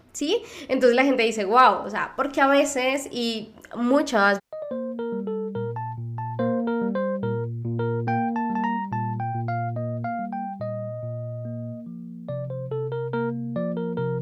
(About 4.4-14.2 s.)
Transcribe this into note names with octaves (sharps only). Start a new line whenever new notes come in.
D#5
D5
A#3 C5
A#4
G3
A4
A#2 A#4
A5
A#2
A5
A#3 C5
A#4
G3
C5
A#2 A#4
A#2
A#4
A#3 G5
A5
G3
A5
A#5
A#2 A5
G5
A#2
F5
A#3 D#5
F5
G3
G5
A#2 D#5
A#2
A#3
F3
C3 D5
C5
C3 A4
A#4
A#3 A#4
F3 D5
A#4
C3 A#4